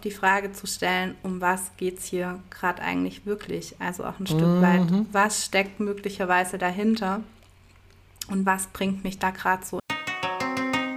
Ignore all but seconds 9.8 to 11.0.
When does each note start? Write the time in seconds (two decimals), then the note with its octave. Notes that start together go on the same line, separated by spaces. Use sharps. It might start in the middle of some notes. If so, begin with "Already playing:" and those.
9.90 D#4
10.07 F#4
10.23 F#3
10.40 C4
10.57 C4
10.73 D#4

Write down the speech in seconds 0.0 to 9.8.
die Frage zu stellen, um was geht es hier gerade eigentlich wirklich? Also auch ein Stück mhm. weit, was steckt möglicherweise dahinter und was bringt mich da gerade so